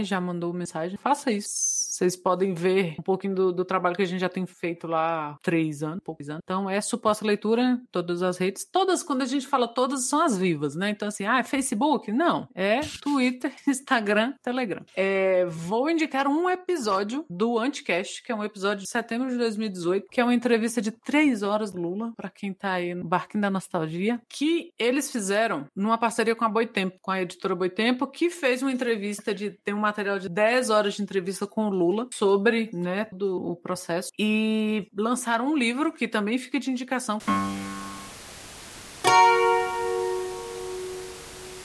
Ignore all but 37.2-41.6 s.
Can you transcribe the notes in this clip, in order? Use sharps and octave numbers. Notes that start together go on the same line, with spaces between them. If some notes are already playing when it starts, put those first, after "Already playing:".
G2
F#4 A#4